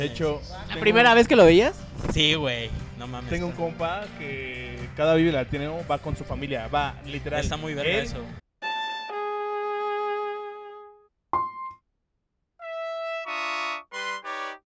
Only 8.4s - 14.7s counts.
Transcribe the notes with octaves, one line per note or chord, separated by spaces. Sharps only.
A5
G#4
C6
E5
D4 F4 E5 A#5 C#6 D#6
G3 B4 C6
D#4 G4 B4 C#5 D5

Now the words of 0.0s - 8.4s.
De hecho, ¿La primera vez que lo veías? Sí, güey. No mames. tengo un compa que cada Vive Latino va con su familia. Va, literal. Está muy verga él, eso.